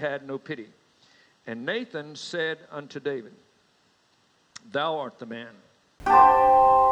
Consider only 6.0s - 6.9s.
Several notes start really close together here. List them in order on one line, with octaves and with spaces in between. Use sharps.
G4 A5 C5